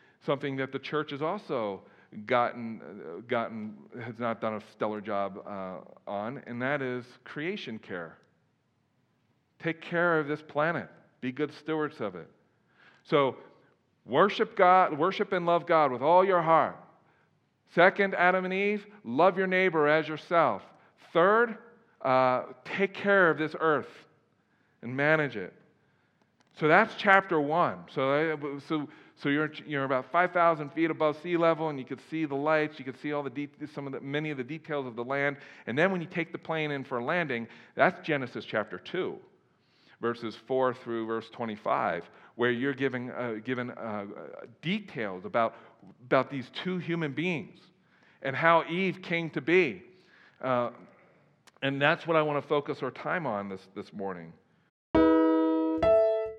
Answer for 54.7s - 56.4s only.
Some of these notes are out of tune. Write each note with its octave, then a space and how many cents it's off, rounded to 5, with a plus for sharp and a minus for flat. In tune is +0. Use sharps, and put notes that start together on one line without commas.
D#4 +45 G#4 -15 B4 -15
A4 +0 E5 +0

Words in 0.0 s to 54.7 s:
something that the church is also gotten, gotten has not done a stellar job uh, on, and that is creation care. Take care of this planet. Be good stewards of it. So, worship God, worship and love God with all your heart. Second, Adam and Eve, love your neighbor as yourself. Third, uh, take care of this earth and manage it. So that's chapter one. So, so so you're, you're about 5,000 feet above sea level, and you could see the lights. You could see all the de- some of the, many of the details of the land. And then when you take the plane in for a landing, that's Genesis chapter 2, verses 4 through verse 25, where you're giving, uh, given uh, details about, about these two human beings and how Eve came to be. Uh, and that's what I want to focus our time on this, this morning.